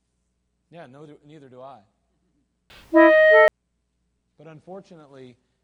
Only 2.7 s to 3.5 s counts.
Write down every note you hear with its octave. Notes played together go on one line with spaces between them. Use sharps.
E4 D#5
A4